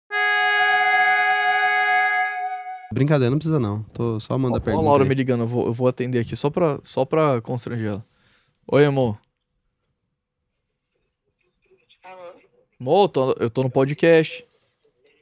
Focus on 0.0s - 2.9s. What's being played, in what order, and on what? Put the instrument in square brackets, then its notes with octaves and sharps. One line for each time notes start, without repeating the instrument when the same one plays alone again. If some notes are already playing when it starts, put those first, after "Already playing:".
[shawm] G#4 [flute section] F#5